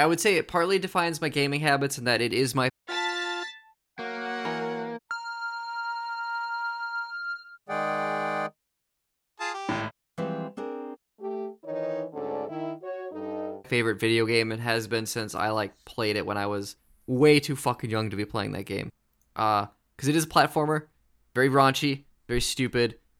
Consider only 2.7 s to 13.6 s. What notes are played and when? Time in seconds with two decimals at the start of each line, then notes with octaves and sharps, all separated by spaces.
2.89 F4 A5 A6 B6
3.99 F#3 A#3 C#5 F#5
4.45 E3 A#4
5.11 A#5 F6
7.69 D#3 G#3 G#4 D5 F#5 G5
9.40 F4 G#4 A5
9.54 G4
9.69 G#1 A2
10.18 E3 F3 G3 G#3 C4 E4
10.57 C4 D4 G#4 A#4
11.20 A3 G4
11.65 D#3 E3 D#4 C#5
12.13 D2 G#2 D3 C#4 A4 D5
12.48 D#3 E4
12.82 F#4 C#5
13.12 G2 D#4 A4